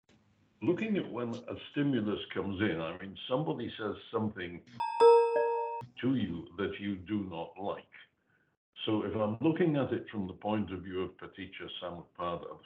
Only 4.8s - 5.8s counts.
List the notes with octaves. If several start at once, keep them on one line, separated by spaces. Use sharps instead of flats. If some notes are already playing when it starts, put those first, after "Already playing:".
Already playing: A5 A#5
A#4 A#5
D5